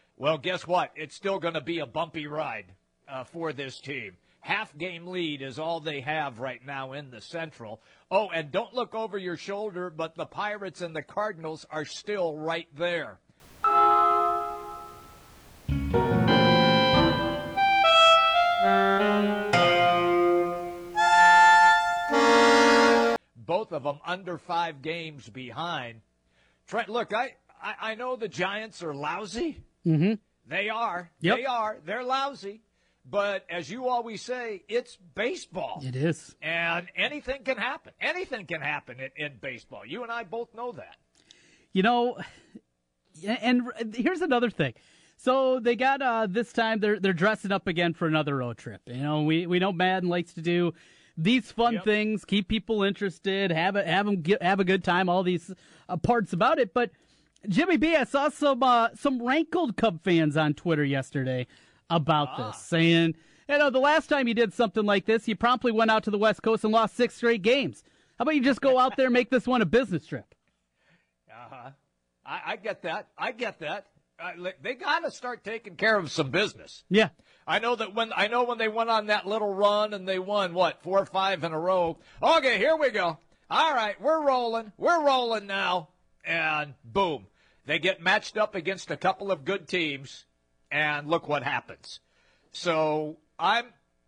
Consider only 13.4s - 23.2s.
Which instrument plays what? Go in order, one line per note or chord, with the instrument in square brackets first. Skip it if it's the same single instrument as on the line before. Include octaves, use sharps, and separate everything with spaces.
[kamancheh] F4 G#4 [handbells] E6
[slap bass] C#2 C#4
[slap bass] F#2 [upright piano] B2 A#4
[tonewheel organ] A#2 F#3 [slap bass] E3 A3
[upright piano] A#2 C#3 F#3 [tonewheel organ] C5 G5 B5
[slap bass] G1 E2 [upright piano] E3 D5 A5
[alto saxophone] G5
E5
F5
G3
G#3
[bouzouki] F3
[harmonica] F5 A5
A#3 C#4 D4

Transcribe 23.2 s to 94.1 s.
Both of them under five games behind. Trent, look, I, I, I know the Giants are lousy. Mm-hmm. They are. Yep. They are. They're lousy. But as you always say, it's baseball. It is. And anything can happen. Anything can happen in, in baseball. You and I both know that. You know, and here's another thing. So they got uh, this time they're they're dressing up again for another road trip. You know, we we know Maddon likes to do these fun things, keep people interested, have a, have them get, have a good time. All these uh, parts about it, but Jimmy B, I saw some uh, some rankled Cub fans on Twitter yesterday about this, saying, you know, the last time you did something like this, you promptly went out to the West Coast and lost six straight games. How about you just go out there and make this one a business trip? Uh huh. I, I get that. I get that. Uh, they got to start taking care of some business. Yeah. I know that when I know when they went on that little run and they won what four or five in a row. Okay, here we go. All right, we're rolling. We're rolling now, and boom, they get matched up against a couple of good teams, and look what happens. So I'm